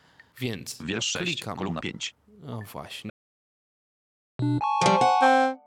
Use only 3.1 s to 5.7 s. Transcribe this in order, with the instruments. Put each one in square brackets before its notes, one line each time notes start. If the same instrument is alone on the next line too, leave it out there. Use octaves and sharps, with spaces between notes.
[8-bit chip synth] B2 D4
G#5 A5 C#6
[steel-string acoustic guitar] F3 G3 [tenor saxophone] C5
[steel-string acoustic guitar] F#5
[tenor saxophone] C4